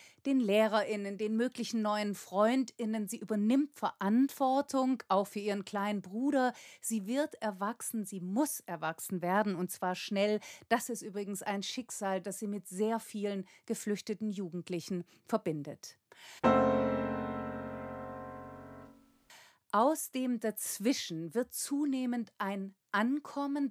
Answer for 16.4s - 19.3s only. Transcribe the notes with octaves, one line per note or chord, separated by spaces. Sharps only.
F#1 A3 C4 C5 F#5 E6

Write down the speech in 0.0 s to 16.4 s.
den LehrerInnen, den möglichen neuen FreundInnen. Sie übernimmt Verantwortung, auch für ihren kleinen Bruder. Sie wird erwachsen, sie muss erwachsen werden und zwar schnell. Das ist übrigens ein Schicksal, das sie mit sehr vielen geflüchteten Jugendlichen verbindet.